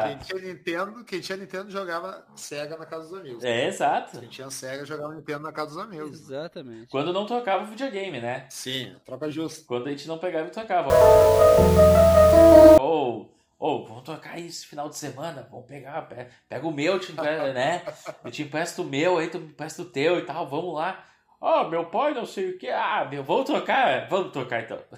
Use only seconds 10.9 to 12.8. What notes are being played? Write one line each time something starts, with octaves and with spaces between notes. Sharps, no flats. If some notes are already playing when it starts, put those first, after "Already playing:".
Already playing: F#2 D#3 B4 C#5 D#5 E5
A4
A4
D#5
E2 B2 F#3 A4
D#5
E5
D#5
E4
D#4
D#4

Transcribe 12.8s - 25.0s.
Ou, ou vamos tocar isso final de semana, vamos pegar, pe- pega o meu, te empresta, né? Eu te empresto o meu, aí tu me empresta o teu e tal, vamos lá. Ó, meu pai não sei o que, ah, meu, vamos tocar? Vamos tocar então.